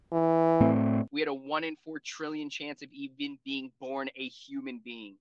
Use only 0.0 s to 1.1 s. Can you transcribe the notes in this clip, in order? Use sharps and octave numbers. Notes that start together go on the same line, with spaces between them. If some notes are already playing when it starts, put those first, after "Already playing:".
E3
A2 A3 C4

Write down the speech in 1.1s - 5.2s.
We had a one in four trillion chance of even being born a human being